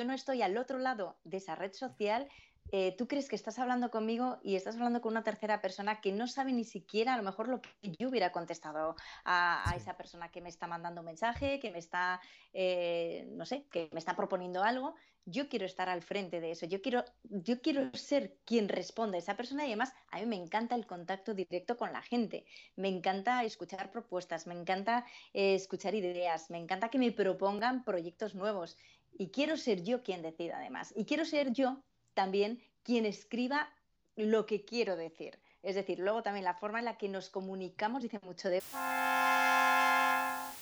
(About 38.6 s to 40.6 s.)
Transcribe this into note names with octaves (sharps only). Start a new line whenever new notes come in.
C4 F5 F#5 G#5 A5 C6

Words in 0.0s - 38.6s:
no estoy al otro lado de esa red social, eh, tú crees que estás hablando conmigo y estás hablando con una tercera persona que no sabe ni siquiera a lo mejor lo que yo hubiera contestado a, esa persona que me está mandando un mensaje, que me está, eh, no sé, que me está proponiendo algo. Yo quiero estar al frente de eso, yo quiero, yo quiero ser quien responda a esa persona y además a mí me encanta el contacto directo con la gente, me encanta escuchar propuestas, me encanta eh, escuchar ideas, me encanta que me propongan proyectos nuevos y quiero ser yo quien decida además. Y quiero ser yo también quien escriba lo que quiero decir. Es decir, luego también la forma en la que nos comunicamos dice mucho de